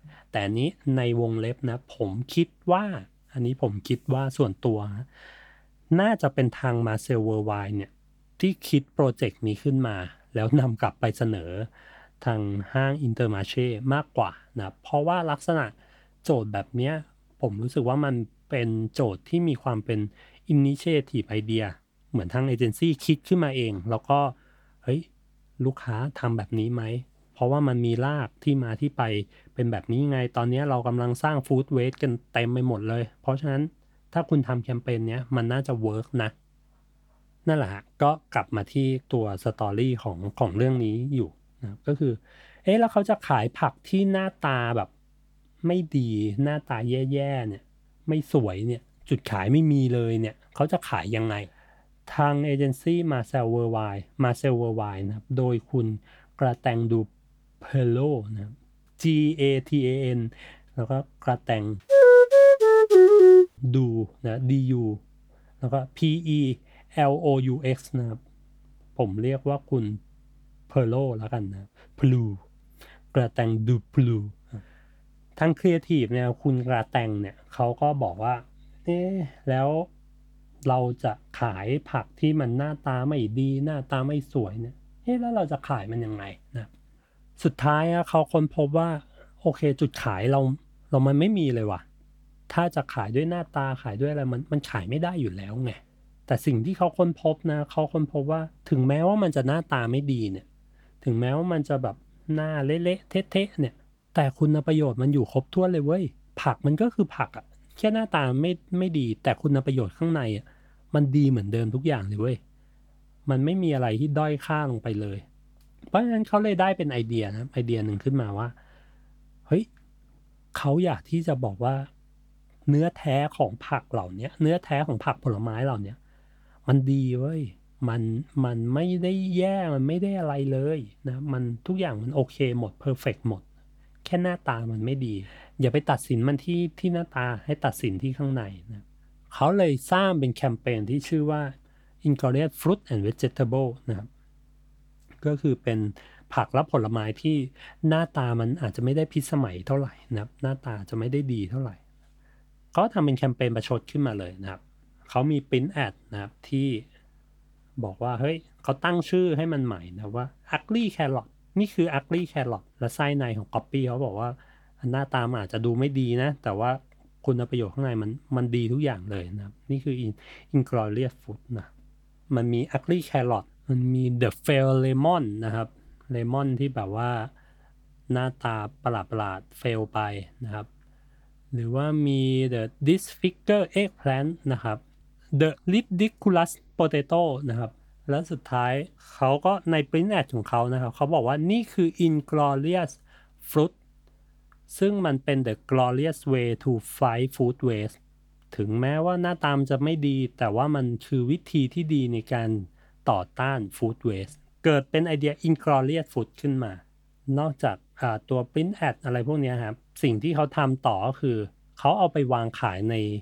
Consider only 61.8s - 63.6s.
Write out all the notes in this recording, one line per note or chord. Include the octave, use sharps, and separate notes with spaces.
C#5
B4
C#5
A4
G#4
F#4
G#4
F#4